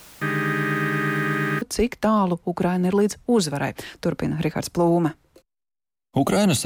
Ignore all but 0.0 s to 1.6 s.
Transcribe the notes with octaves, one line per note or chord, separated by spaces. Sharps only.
D3 D#3 G#3 D#4 G4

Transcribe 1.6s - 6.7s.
cik tālu Ukraina ir līdz uzvarai. Turpina Rihards Plūme. Ukrainas